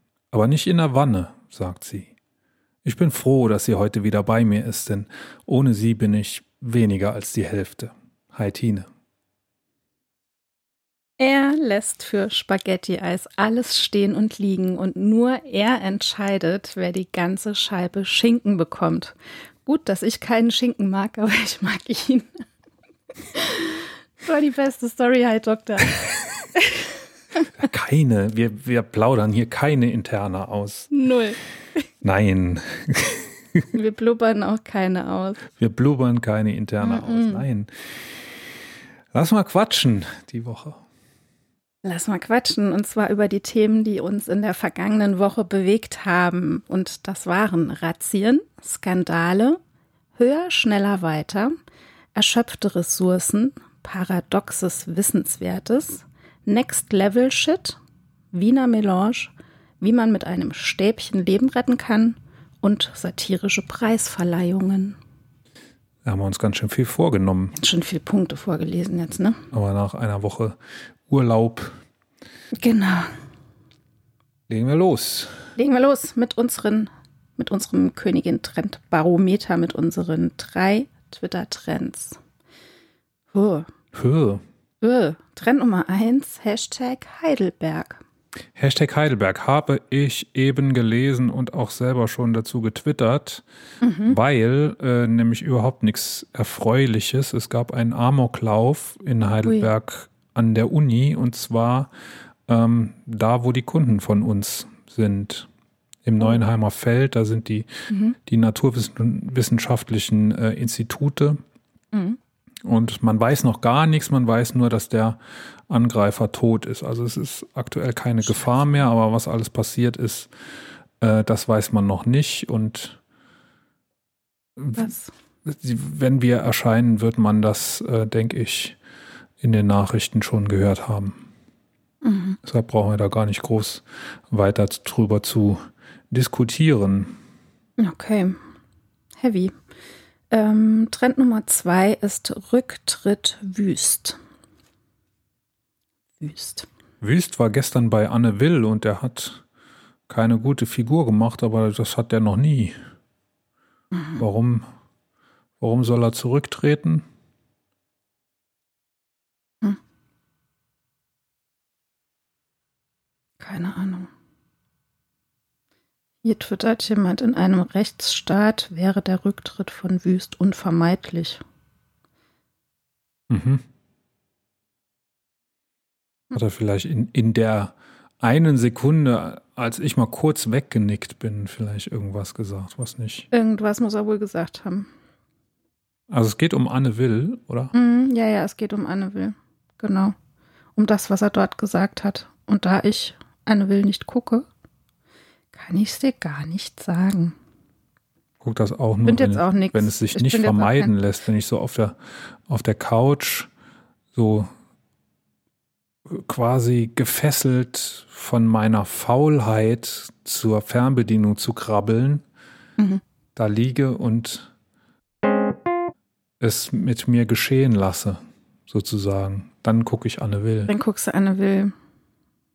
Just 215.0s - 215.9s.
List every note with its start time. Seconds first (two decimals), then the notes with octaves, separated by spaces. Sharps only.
215.23 G#3 C4 C#4 C5
215.66 F4